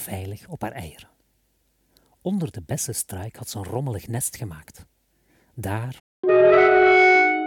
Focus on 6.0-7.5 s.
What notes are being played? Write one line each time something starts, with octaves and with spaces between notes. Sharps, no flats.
F#4
G#4 D#5
D#5
G#4 E5
F#5
F#4
D#4